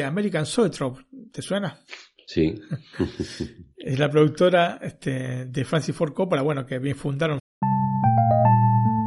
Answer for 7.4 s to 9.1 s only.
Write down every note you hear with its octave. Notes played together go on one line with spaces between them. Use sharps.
C3 G3 A5
A#2 A3 G5
F5
D#5
A#2 G3 A5
A2 A3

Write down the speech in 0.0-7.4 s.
American Zoetrope. ¿Te suena? Sí. es la productora este, de Francis Ford Coppola, bueno, que bien fundaron